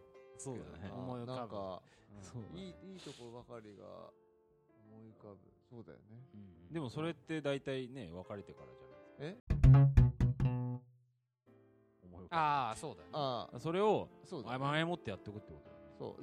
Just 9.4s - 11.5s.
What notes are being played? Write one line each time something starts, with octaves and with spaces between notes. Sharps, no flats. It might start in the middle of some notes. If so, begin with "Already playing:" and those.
D3
C3
C#3
B2
B2
C3
B2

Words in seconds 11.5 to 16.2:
え？思い浮かああそうだよね。ああ。ぶそれを前もってやっておくってことそう。